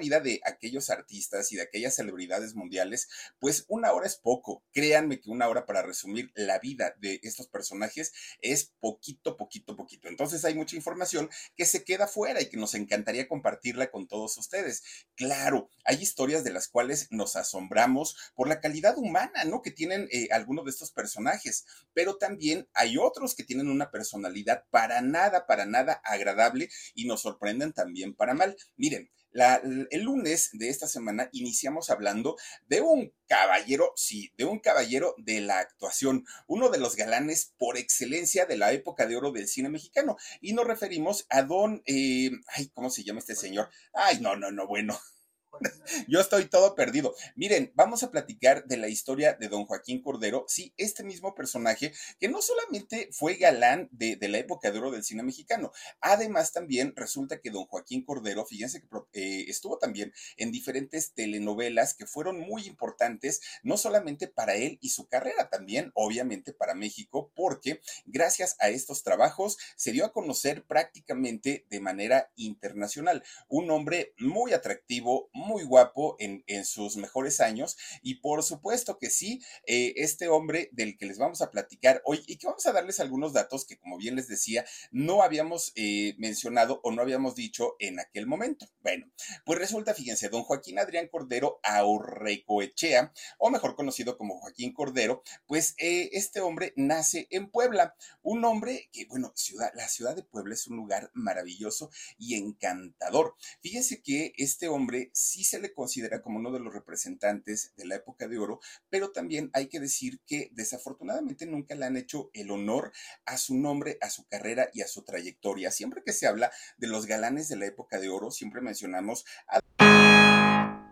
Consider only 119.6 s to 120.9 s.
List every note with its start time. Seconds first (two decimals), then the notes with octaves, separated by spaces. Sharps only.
119.80 G#1 G#3 G#5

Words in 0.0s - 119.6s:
vida de aquellos artistas y de aquellas celebridades mundiales, pues una hora es poco. Créanme que una hora para resumir la vida de estos personajes es poquito, poquito, poquito. Entonces hay mucha información que se queda fuera y que nos encantaría compartirla con todos ustedes. Claro, hay historias de las cuales nos asombramos por la calidad humana, ¿no? Que tienen eh, algunos de estos personajes, pero también hay otros que tienen una personalidad para nada, para nada agradable y nos sorprenden también para mal. Miren, el lunes de esta semana iniciamos hablando de un caballero, sí, de un caballero de la actuación, uno de los galanes por excelencia de la época de oro del cine mexicano. Y nos referimos a don, eh, ay, ¿cómo se llama este señor? Ay, no, no, no, bueno. Yo estoy todo perdido. Miren, vamos a platicar de la historia de don Joaquín Cordero. Sí, este mismo personaje que no solamente fue galán de, la época de oro del cine mexicano, además también resulta que don Joaquín Cordero, fíjense que eh, estuvo también en diferentes telenovelas que fueron muy importantes, no solamente para él y su carrera, también obviamente para México, porque gracias a estos trabajos se dio a conocer prácticamente de manera internacional. Un hombre muy atractivo, muy guapo en, sus mejores años y por supuesto que sí, eh, este hombre del que les vamos a platicar hoy y que vamos a darles algunos datos que como bien les decía, no habíamos eh, mencionado o no habíamos dicho en aquel momento. Bueno, pues resulta, fíjense, don Joaquín Adrián Cordero Aurrecoechea, o mejor conocido como Joaquín Cordero, pues eh, este hombre nace en Puebla, un hombre que, bueno, ciudad, la ciudad de Puebla es un lugar maravilloso y encantador. Fíjense que este hombre sí se le considera como uno de los representantes de la época de oro, pero también hay que decir que desafortunadamente nunca le han hecho el honor a su nombre, a su carrera y a su trayectoria. Siempre que se habla de los galanes de la época de oro, siempre mencionamos a